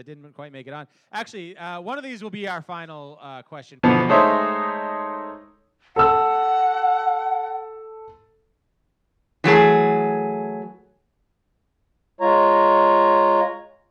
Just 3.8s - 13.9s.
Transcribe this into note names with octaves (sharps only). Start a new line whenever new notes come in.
B2 D3 E3 F3 B3
G#3 A3 D#4 C5 C#5 E5
A4 F#5 E6
E3 F#3 A3 G#4
G#3 F4 C#5 A#5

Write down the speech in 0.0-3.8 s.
didn't quite make it on. Actually, uh, one of these will be our final uh, question